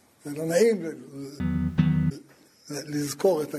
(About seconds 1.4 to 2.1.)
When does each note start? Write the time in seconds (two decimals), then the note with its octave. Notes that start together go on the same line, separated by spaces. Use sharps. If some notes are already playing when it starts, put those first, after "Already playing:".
Already playing: E2 D#3 F#3 B3
1.77 E2 D#3 F#3 B3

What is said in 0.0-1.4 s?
זה לא נעים